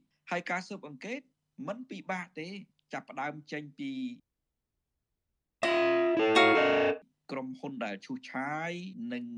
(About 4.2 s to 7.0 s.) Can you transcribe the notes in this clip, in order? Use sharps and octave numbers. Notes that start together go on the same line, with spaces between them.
F4 D#5 E5
E4 A4
D#4 F#4 F5
A4 A#4 D#5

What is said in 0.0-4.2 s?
ហើយការស៊ើបអង្កេតមិនពិបាកទេចាប់ផ្ដើមចេញពី